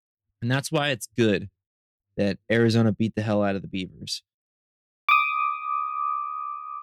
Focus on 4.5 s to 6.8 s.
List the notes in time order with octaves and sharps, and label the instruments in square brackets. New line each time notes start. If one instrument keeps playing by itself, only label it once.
[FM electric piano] D6 D#6